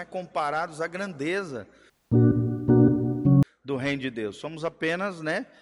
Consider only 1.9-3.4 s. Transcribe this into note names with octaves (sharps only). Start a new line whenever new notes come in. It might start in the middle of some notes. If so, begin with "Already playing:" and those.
A#2 A#3 D4 F#4
B2 A#3 D4 F#4
C#3 F#3 C#4